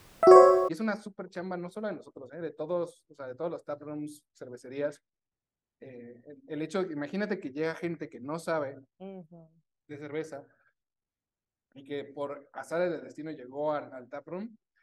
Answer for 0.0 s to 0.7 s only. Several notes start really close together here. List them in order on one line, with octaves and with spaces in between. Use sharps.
E5 F#4 C#5 C5